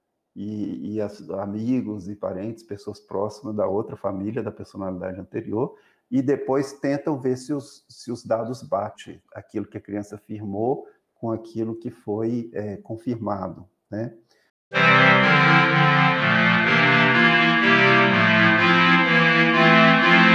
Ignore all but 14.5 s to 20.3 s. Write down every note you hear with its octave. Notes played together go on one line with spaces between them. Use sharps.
C3 E3 G3 C4 C5
D3 F3 C4 E4 A#4
D3 F3 C4
A#2 F3 A3
C3 E3 A#3 D4 A#4
E3 A#3 E4 F4
C3 G3 A#3 E4 G4
A2 F3 A3 E4
F3 C4 E4 F4
E3 A#3 E4
E3 A3 C4 F4
F3 A3 C4 E4 F4